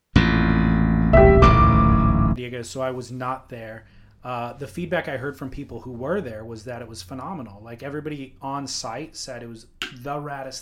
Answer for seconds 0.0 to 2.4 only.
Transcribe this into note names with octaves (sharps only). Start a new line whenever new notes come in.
A1 F2 A#2
D#1 B1 G4 E5
D1 A1 G#2 D6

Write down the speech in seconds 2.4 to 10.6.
Diego, so I was not there. Uh, the feedback I heard from people who were there was that it was phenomenal. Like everybody on site said it was the raddest